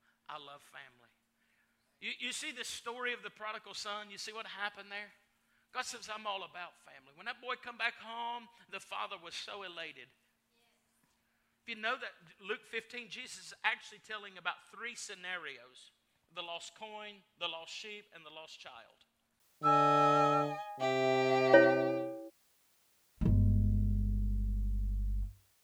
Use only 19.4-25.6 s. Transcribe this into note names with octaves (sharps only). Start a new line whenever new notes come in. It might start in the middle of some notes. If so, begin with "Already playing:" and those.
D3 D#5 G#5 E6
C3 G4 E5
E4 C#5
G1 G#3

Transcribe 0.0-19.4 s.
I love family. You, you see the story of the prodigal son? You see what happened there? God says, I'm all about family. When that boy come back home, the father was so elated. If you know that Luke 15, Jesus is actually telling about three scenarios the lost coin, the lost sheep, and the lost child.